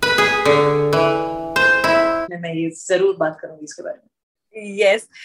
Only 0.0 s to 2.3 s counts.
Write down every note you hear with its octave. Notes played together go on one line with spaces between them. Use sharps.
B4
G#4
D3
E3
C5
E4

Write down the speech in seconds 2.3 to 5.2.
में मैं ये ज़रूर बात करूँगी इसके बारे में। यस